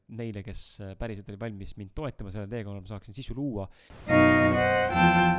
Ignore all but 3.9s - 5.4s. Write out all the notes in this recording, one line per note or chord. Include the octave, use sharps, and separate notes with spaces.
F#2 B2 D#4 D#5 F5 C#6
C5 D#5 F#5
E2 F3 F4 G5 A5 E6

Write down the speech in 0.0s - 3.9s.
neile, kes äh, päriselt olid valmis mind toetama sellel teekonnal, ma saaksin sisu luua